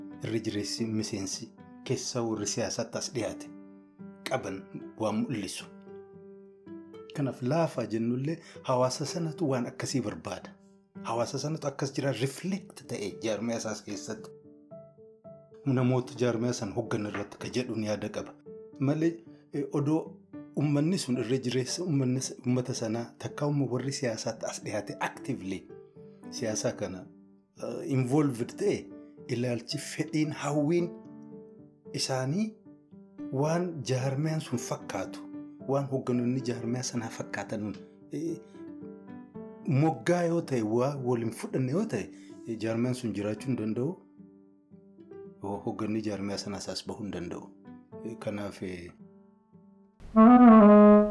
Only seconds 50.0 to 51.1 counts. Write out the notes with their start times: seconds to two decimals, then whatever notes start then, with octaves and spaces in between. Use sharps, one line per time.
50.16 A3
50.27 B3
50.38 B3
50.49 A3
50.60 G#3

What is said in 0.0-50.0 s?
irra jireessi miseensi keessaa warri siyaasaatti as dhiyaate qaban waan mul'isu. Kanaaf laafaa jennullee hawaasa sanatu waan akkasii barbaada. Hawaasa sanatu akkas jira rifleekti ta'e jaarmiyaa isaas keessatti. Namoota jaarmiyaa sana hoggan irratti ka jedhuun yaada qaba. Malee odoo uummanni sun irra jireessa uummata sanaa takka warri siyaasaatti as dhiyaate actively siyaasaa kana involved ta'e ilaalchi fedhiin hawwiin isaanii waan jaarmiyaan sun fakkaatu. waan hogganoonni jaarmiyaa sanaa fakkaatan moggaa yoo ta'e waa waliin fudhanne yoo ta'e jaarmiyaan sun jiraachuu hin danda'u. Hogganni jaarmiyaa sanaas as bahuu hin danda'u. Kanaaf